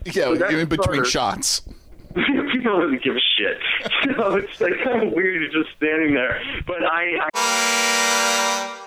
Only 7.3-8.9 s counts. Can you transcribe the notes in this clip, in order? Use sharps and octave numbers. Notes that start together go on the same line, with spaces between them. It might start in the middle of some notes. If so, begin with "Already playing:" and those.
G3 A#3 B4